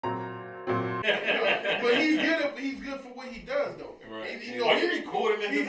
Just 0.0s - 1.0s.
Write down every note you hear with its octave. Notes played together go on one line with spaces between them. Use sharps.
A#2 F#3 C4 A#5
A#2 F#3 C4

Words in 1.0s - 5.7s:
but he's good. At, he's good for what he does, though. Right. He, he, Why knows, you recording this?